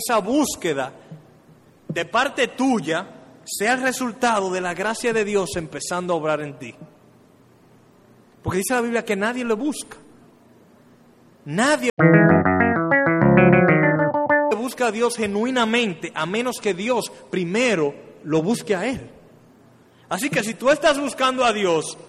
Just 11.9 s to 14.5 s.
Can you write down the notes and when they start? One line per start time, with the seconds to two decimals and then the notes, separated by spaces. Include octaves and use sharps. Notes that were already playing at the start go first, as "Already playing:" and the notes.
11.99 D#3 E3
12.14 G#3
12.29 F#2
12.45 F#2
12.60 A#3
12.76 E3
12.91 C#4
13.06 E3
13.21 C#2 F3
13.37 F#3
13.53 F#3
13.68 D#3
13.83 D4
13.99 D4
14.14 D4
14.29 D4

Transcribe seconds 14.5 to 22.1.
busca a Dios genuinamente a menos que Dios primero lo busque a Él. Así que si tú estás buscando a Dios,